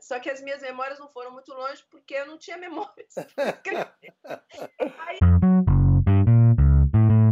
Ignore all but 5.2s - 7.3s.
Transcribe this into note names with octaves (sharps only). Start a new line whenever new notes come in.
F2
F#3
F#1
G2
A#2
C#2
A2
A2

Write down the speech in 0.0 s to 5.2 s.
só que as minhas memórias não foram muito longe porque eu não tinha memórias para escrever. aí